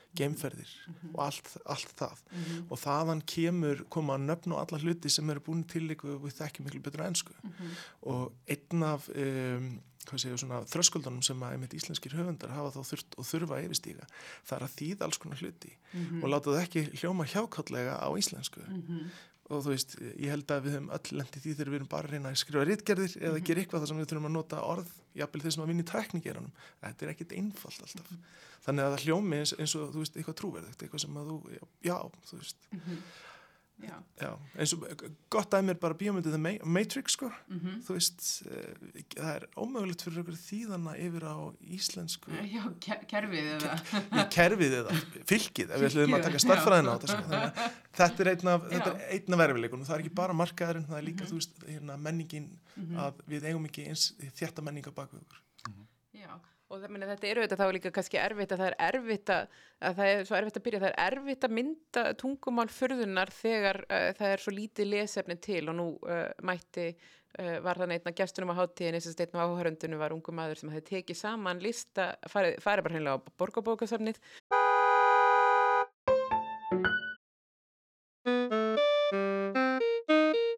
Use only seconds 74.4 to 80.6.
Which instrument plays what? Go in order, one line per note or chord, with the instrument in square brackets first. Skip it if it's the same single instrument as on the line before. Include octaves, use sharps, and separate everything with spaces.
[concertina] G#4 B4 G5
[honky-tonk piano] C5
A5
F#3
F#6
[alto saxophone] B3
A3
D5
G3
C4
A#4
D#4
A#4